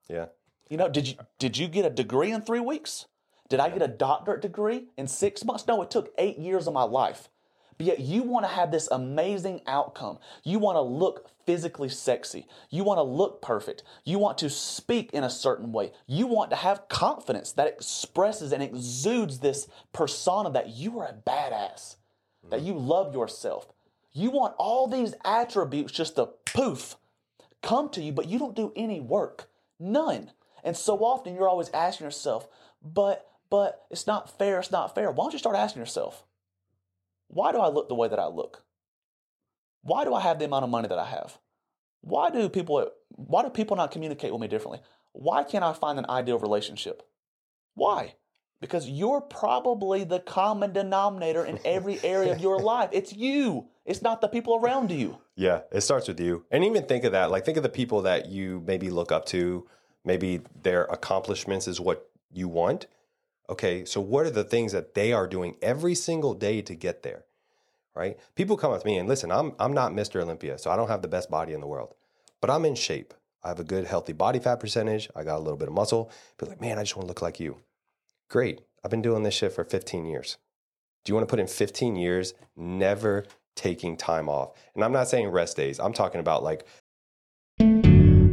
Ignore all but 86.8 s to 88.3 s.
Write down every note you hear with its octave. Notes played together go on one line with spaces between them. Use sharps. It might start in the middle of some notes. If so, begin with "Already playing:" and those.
A3
G1 F2 D3 F#3